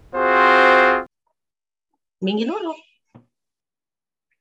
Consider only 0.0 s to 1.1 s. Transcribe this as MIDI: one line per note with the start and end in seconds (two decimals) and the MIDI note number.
0.16 1.00 60
0.16 1.00 65
0.16 1.00 66
0.16 1.00 68
0.16 1.00 72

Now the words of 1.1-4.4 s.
Me ignorou.